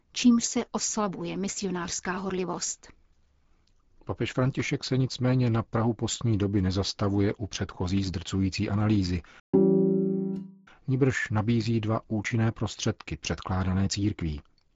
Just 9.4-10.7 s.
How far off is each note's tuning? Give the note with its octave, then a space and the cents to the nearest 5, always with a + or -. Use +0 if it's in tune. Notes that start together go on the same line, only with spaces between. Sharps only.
E3 +25 G3 -25 C#4 +0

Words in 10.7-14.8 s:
níbrž nabízí dva účinné prostředky předkládané církví.